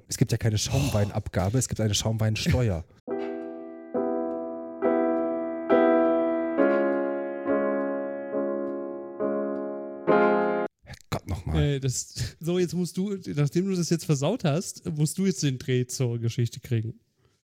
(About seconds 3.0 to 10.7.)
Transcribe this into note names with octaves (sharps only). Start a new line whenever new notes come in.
B3 E4 G4
B3 E4 G4
B3 E4 G4
B3 E4 G4
G#3 C#4 F4
G#3 C#4 F4
G#3 C#4 F4
G#3 C#4 F4
F3 G#3 C4 F4 G#4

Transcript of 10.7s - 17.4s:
Herrgott nochmal. Äh, das, so, jetzt musst du, nachdem du das jetzt versaut hast, musst du jetzt den Dreh zur Geschichte kriegen.